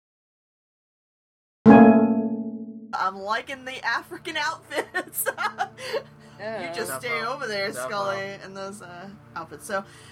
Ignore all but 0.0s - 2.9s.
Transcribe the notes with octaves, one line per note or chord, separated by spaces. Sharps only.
A3 A#3 C#4 G#5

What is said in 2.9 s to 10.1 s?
I'm liking the African outfits. Yeah. you just Defo. stay over there, Defo. Scully, in those uh, outfits. So,